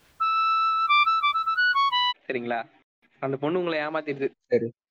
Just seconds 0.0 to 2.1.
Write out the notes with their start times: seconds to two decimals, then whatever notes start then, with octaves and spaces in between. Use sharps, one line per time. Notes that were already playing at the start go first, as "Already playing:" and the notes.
0.20 E6
0.89 D6
1.06 E6
1.22 D6
1.34 E6
1.46 E6
1.57 F#6
1.74 C#6
1.91 B5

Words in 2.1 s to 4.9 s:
சரிங்களா? அந்த பொண்ணு உங்களை ஏமாத்திடுது. சரி.